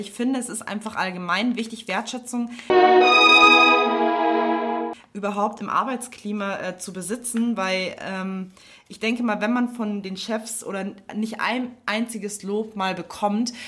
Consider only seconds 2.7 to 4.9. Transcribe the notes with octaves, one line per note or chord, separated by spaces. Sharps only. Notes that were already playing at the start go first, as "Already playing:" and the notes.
Already playing: A#3 D#4 F#4
B3 E4 G#4 D#6
A#3 E4 G#4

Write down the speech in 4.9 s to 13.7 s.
überhaupt im Arbeitsklima äh, zu besitzen, weil ähm, ich denke mal, wenn man von den Chefs oder nicht ein einziges Lob mal bekommt,